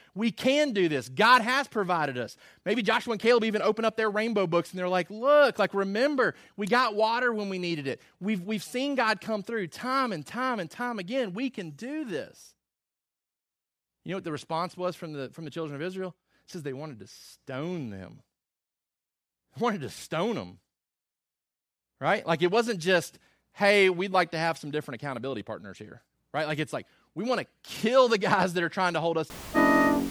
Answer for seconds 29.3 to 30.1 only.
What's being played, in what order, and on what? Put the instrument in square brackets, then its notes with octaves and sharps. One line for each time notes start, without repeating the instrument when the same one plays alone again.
[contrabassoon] F#1 [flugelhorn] D4 [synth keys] E4 B4 [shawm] D#5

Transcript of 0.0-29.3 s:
We can do this. God has provided us. Maybe Joshua and Caleb even open up their rainbow books and they're like, look, like remember, we got water when we needed it. We've, we've seen God come through time and time and time again. We can do this. You know what the response was from the, from the children of Israel? It says they wanted to stone them. They wanted to stone them. Right? Like it wasn't just, hey, we'd like to have some different accountability partners here. Right? Like it's like, we want to kill the guys that are trying to hold us